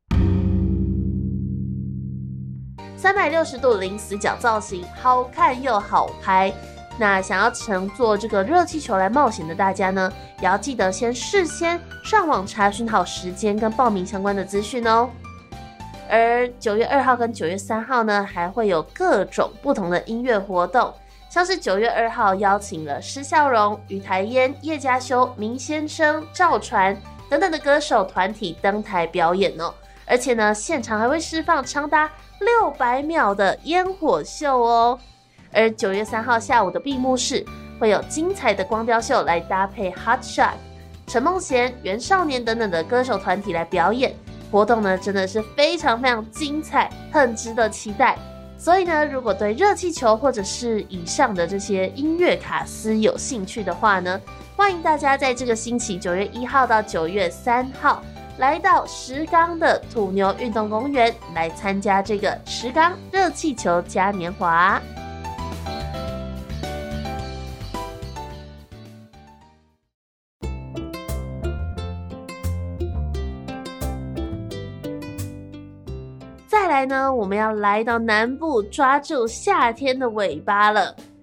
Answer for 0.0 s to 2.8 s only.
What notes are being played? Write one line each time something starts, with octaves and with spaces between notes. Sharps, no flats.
C2 F#2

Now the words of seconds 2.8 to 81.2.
三百六十度零死角造型，好看又好拍。那想要乘坐这个热气球来冒险的大家呢，也要记得先事先上网查询好时间跟报名相关的资讯哦。而九月二号跟九月三号呢，还会有各种不同的音乐活动，像是九月二号邀请了施孝荣、于台烟、叶嘉修、明先生、赵传等等的歌手团体登台表演哦，而且呢，现场还会释放长达六百秒的烟火秀哦。而九月三号下午的闭幕式 会有精彩的光雕秀来搭配 Hot Shot，陈梦贤、袁少年等等的歌手团体来表演，活动呢真的是非常非常精彩，很值得期待。所以呢，如果对热气球或者是以上的这些音乐卡司有兴趣的话呢，欢迎大家在这个星期九月一号到九月三号来到石冈的土牛运动公园来参加这个石冈热气球嘉年华。呢，我们要来到南部，抓住夏天的尾巴了。